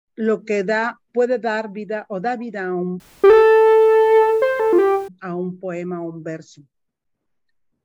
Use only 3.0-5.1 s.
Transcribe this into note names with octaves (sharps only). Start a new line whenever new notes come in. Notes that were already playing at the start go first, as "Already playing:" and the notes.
G4
A4
C5
A4
F4
G4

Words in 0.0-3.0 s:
lo que da, puede dar vida o da vida a